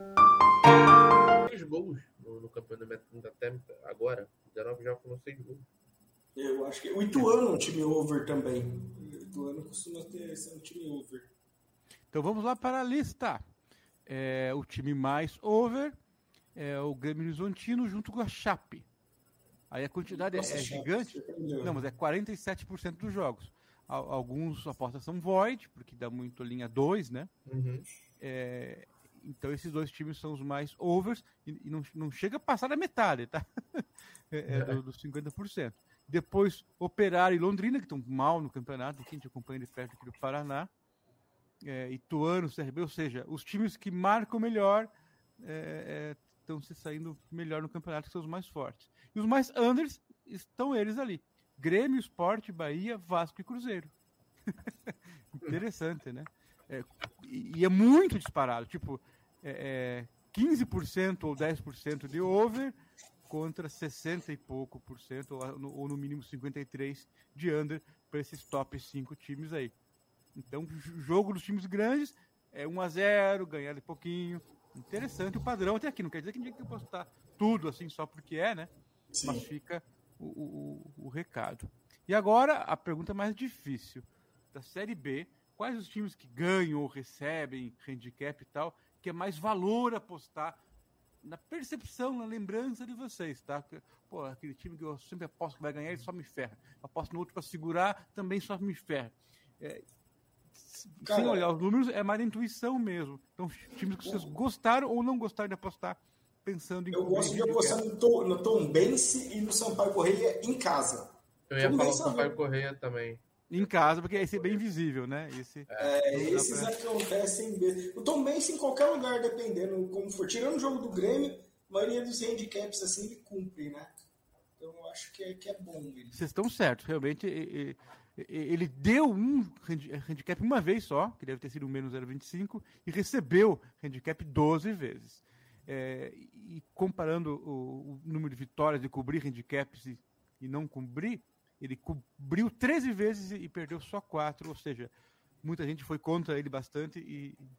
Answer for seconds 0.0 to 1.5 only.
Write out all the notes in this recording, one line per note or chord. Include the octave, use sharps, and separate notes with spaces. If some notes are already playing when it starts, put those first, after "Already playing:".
Already playing: G3
D6
C6
G2 D3 G3 A#3 F4 A#5
D6
C6
F5